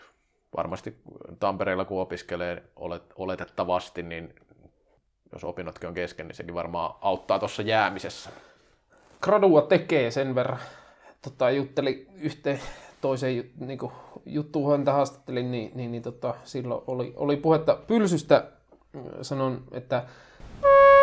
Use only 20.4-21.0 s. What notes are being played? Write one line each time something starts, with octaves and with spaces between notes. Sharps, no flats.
C#5